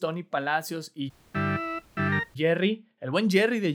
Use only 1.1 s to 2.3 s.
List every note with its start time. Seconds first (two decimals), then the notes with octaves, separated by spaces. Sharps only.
1.34 G2 D3 G3 E4 E5
1.97 G2 D3 G3 E4 E5
2.12 A#4 A#5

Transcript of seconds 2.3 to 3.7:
Jerry, el buen Jerry de